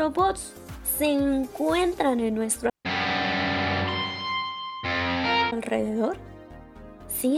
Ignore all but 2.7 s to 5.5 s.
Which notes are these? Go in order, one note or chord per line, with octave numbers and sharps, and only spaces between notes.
F#2 G3
C6
F2
A#4